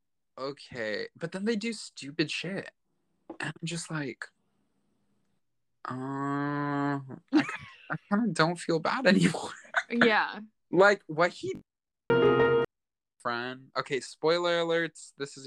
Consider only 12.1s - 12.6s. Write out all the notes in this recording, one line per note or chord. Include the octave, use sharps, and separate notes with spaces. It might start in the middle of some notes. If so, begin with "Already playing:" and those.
Already playing: C3 F3 C4 A#4
G#4
A#4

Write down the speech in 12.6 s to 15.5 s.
friend okay spoiler alerts this is